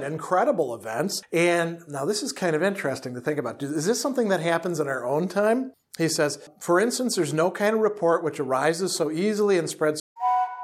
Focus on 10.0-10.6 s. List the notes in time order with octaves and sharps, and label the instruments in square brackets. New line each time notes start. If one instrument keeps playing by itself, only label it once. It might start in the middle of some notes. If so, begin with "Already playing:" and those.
[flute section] A#5
F#5
B5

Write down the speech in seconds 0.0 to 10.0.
incredible events. And now this is kind of interesting to think about. Is this something that happens in our own time? He says, for instance, there's no kind of report which arises so easily and spreads